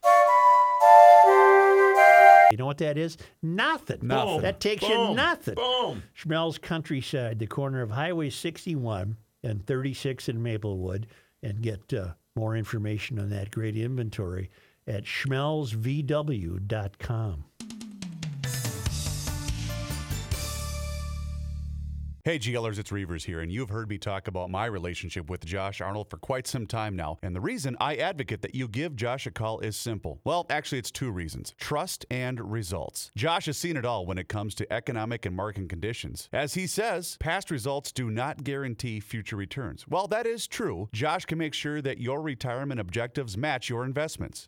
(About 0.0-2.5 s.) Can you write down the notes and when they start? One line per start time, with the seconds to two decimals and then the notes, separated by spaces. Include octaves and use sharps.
0.03 D5 F5 C#6
0.29 B5
0.80 D5 F5 A5
1.26 G4 C5
1.95 D#5 F5 G5